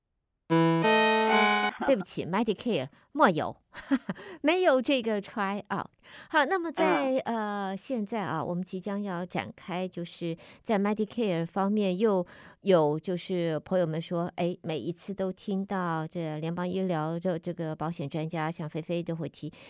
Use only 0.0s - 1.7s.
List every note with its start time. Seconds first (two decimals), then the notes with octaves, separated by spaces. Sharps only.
0.50 E3
0.83 A3 D#5
1.28 G#3 F#5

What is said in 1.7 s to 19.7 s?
对不起，Medicare 莫有，没有这个 try out。好，那么在呃现在啊，我们即将要展开，就是在 Medicare 方面又 有就是朋友们说，哎，每一次都听到这联邦医疗这这个保险专家像菲菲都会提，